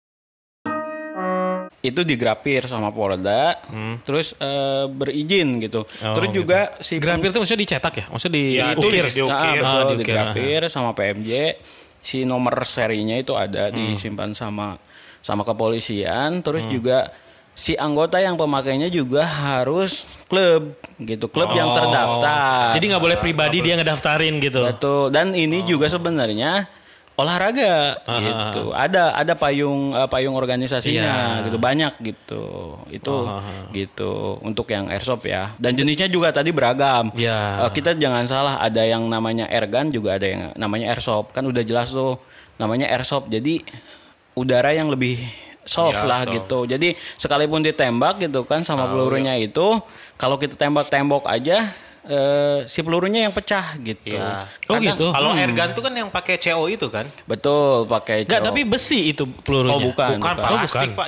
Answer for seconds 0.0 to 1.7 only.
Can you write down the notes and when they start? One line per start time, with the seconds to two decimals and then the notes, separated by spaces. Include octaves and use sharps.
0.66 D#4
1.16 F#3